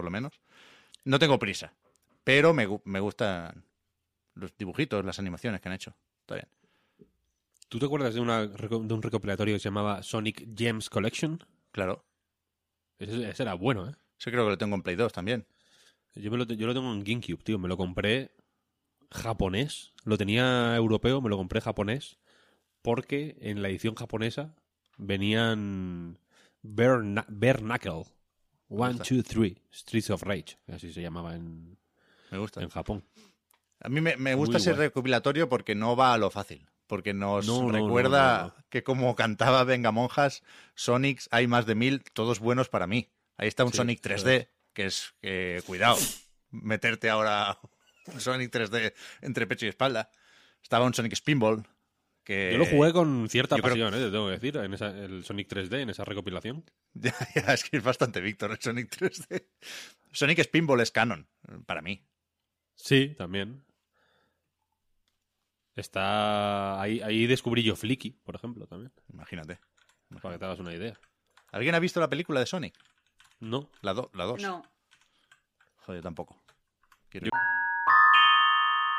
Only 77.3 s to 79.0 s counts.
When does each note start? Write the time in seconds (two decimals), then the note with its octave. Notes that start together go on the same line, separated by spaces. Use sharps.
77.32 A#5 F#6 G#6
77.87 C6 C#6 D#6 E6 A6 A#6
78.14 A#6 C#7 D#7 F7 G7